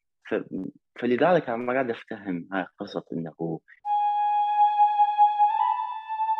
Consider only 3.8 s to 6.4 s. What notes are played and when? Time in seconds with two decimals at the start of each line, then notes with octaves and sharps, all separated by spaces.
3.85 G#5
5.50 A5
5.59 B5
5.68 A5